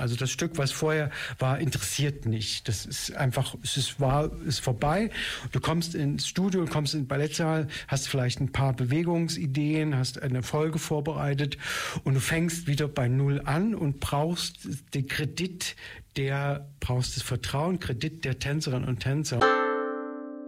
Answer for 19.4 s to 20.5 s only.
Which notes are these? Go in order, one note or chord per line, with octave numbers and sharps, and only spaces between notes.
C4 D4 A4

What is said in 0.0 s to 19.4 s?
Also das Stück, was vorher war, interessiert nicht. Das ist einfach, es ist, war, ist vorbei. Du kommst ins Studio, kommst in den Ballettsaal, hast vielleicht ein paar Bewegungsideen, hast eine Folge vorbereitet und du fängst wieder bei Null an und brauchst den Kredit der, brauchst das Vertrauen, Kredit der Tänzerinnen und Tänzer.